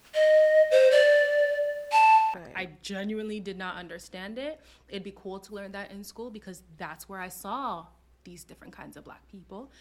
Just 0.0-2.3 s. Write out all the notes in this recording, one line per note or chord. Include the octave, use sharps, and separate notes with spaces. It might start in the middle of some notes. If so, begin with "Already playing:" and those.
D#5
C5
D5
A5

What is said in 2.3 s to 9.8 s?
Right. I genuinely did not understand it. It'd be cool to learn that in school because that's where I saw these different kinds of black people.